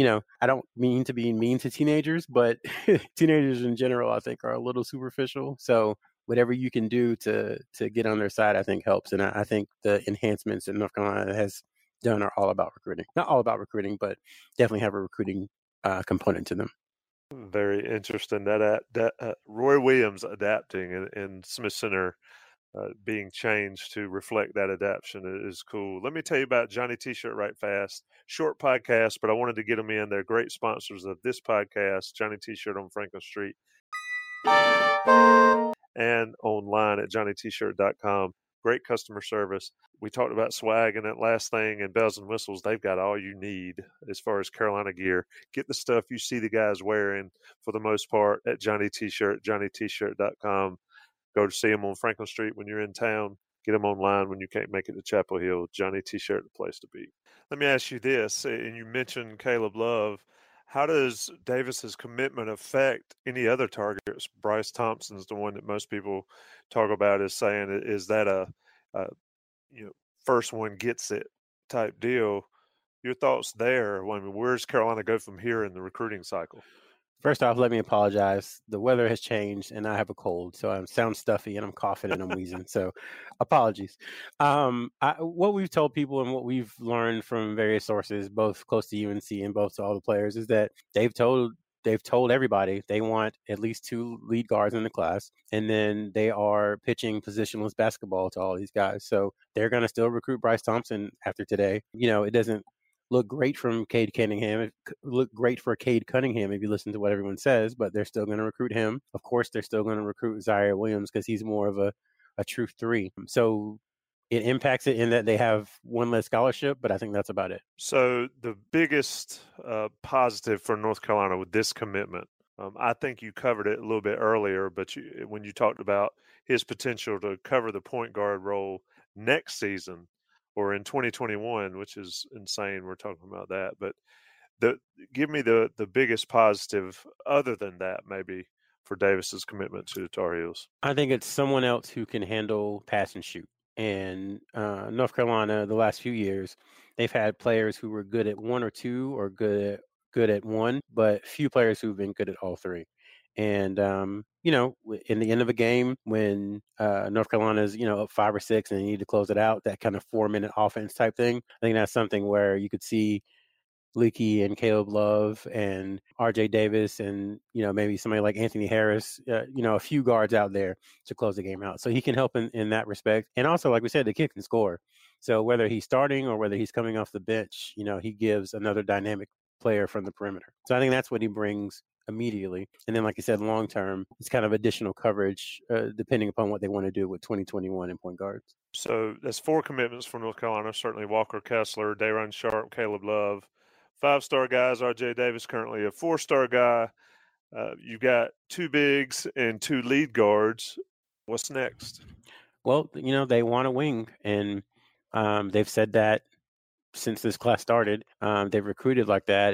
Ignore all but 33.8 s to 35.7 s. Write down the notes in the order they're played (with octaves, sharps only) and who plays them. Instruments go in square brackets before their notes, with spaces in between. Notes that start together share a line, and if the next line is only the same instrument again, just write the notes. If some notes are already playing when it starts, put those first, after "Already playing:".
[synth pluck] D#6 B6
[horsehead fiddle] A4 D5 [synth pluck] G5 A#5 D6
[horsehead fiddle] A#3 [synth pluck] A4 D#5 A#5 [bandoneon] C5